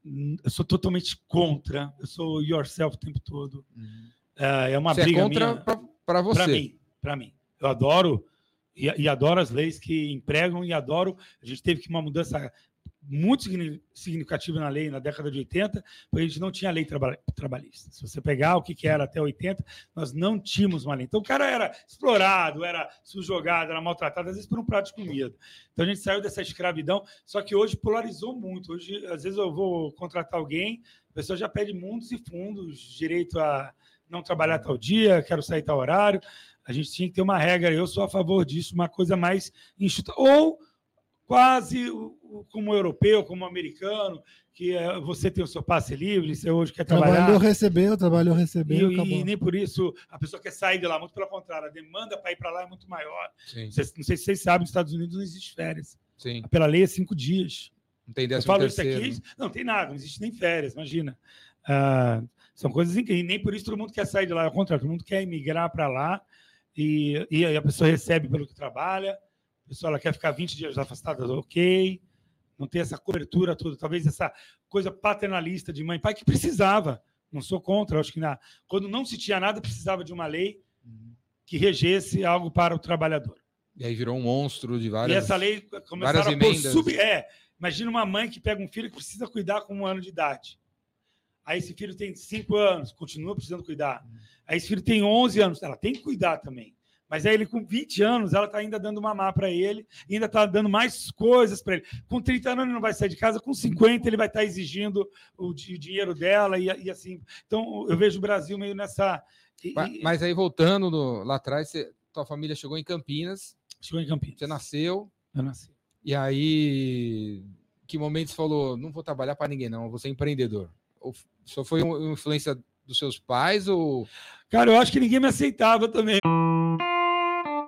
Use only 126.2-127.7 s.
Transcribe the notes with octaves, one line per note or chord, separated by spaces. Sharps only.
E3
F4
D4